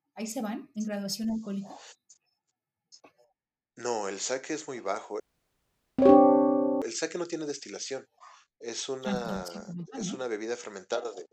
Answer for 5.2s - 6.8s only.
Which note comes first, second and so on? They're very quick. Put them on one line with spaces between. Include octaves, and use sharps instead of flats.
C4 C#5 G4 D4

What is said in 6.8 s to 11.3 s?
El saque no tiene destilación. Es una, es una bebida fermentada